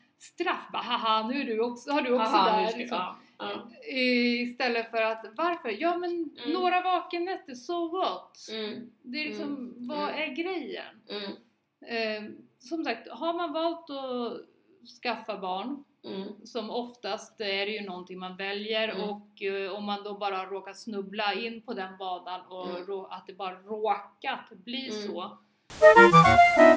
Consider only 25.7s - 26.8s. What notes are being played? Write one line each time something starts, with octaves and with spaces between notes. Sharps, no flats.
A4 D#5
G3 F4 A#4
E3 D6
D#2 A2 F5 F#5 C#6
F5
B3 D4 D#4 F4 D#5 E5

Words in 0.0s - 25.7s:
straff. Bara, haha, nu är du också, har du också Haha, nu där. Liksom. ja, ja. Istället för att, varför? Ja men Mm. några vakennätter, so what? Mm. Det är liksom, Mm. vad Mm. är grejen? Eh, som sagt, har man valt att skaffa barn, Mm. som oftast är det ju någonting man väljer och eh, om man då bara råkar snubbla in på den banan och rå, att det bara råkat bli så